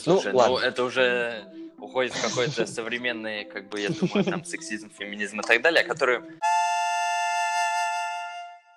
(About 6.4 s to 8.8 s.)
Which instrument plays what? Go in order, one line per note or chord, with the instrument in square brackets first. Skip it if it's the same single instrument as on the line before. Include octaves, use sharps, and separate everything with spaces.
[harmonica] F5 A5